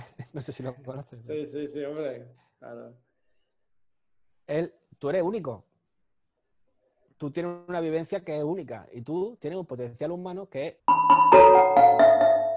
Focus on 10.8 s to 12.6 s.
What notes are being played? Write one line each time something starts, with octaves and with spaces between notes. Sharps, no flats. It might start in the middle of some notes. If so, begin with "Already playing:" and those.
B5
B5
F#4 A4 C#5 A#5
F#5
F5
E5
E5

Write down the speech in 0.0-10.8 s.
no sé si lo conoces. Sí, sí, sí, hombre. Claro. Él, tú eres único tú tienes una vivencia que es única y tú tienes un potencial humano que es